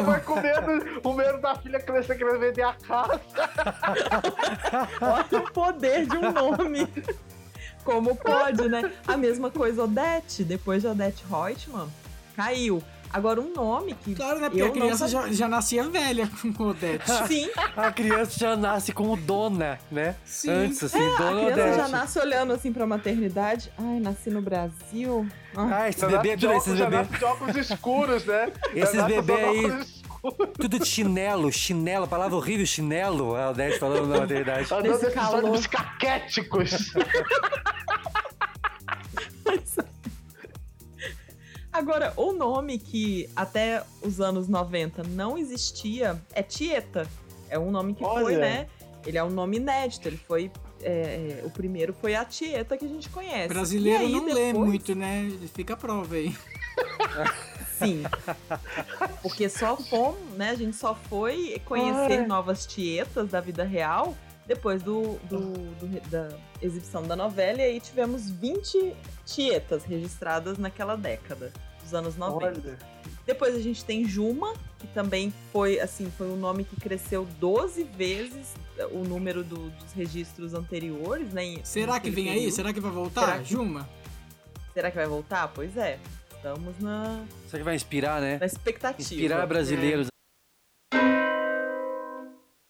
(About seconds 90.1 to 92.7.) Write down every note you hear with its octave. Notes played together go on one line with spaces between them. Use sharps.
C4 D#4 A4 B4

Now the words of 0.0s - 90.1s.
Ela vai com medo, o medo da filha crescer querendo vender a casa. Olha o poder de um nome. Como pode, né? A mesma coisa Odete, depois de Odete Reutemann, caiu. Agora, um nome que. Claro, né? Porque a criança não já, já nascia velha com Odete. Sim. A criança já nasce como dona, né? Sim. Antes, assim, É, a dona criança Odete. já nasce olhando assim pra maternidade. Ai, nasci no Brasil. Ah, esse Já bebê, tudo, óculos- esses já bebê. nasce de óculos escuros, né? Esses nasce bebê usando aí, tudo de chinelo, chinelo, palavra horrível, chinelo. A Odete falando na maternidade. Andando Nesse nesses calor. ônibus caquéticos. Agora, o nome que até os anos 90 não existia é Tieta. É um nome que foi, Olha. né? Ele é um nome inédito. Ele foi. é, é, o primeiro foi a Tieta que a gente conhece. Brasileiro aí, não lê depois- muito, né? Fica a prova aí. Sim. Porque só fomos, né? A gente só foi conhecer Ai. novas tietas da vida real depois do, do- do- da exibição da novela. E aí tivemos 20 tietas registradas naquela década, dos anos 90. Olha. Depois a gente tem Juma, que também foi, assim, foi um nome que cresceu 12 vezes o número do- dos registros anteriores, né? Será que vem aí? período. Será que vai voltar? Será que- Juma? Será que vai voltar? Pois é. Estamos na, Será que vai inspirar, né? na expectativa. Inspirar brasileiros